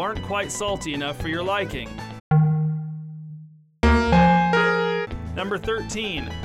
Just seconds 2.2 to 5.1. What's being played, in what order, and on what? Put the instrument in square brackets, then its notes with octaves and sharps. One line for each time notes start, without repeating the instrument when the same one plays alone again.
[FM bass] D#3
[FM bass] D2 [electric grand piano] A#3
[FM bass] F3 [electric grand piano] C5 G#5
[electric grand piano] G#4 A#4